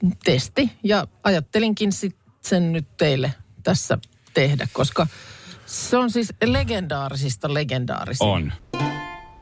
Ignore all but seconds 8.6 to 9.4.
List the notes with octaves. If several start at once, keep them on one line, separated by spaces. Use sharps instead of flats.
F4
D3
F4